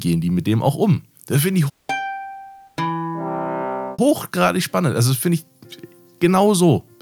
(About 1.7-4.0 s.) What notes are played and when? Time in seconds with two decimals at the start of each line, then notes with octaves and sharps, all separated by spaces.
1.89 G5
2.78 E3
3.16 C3 G3